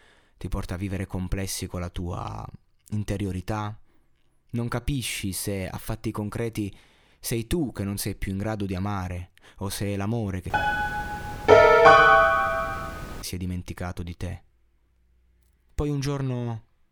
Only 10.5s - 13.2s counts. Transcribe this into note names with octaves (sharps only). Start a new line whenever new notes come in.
G#5 F#6
A4 A#4 D#5 E5
E5 G5 C#6 D#6 F#6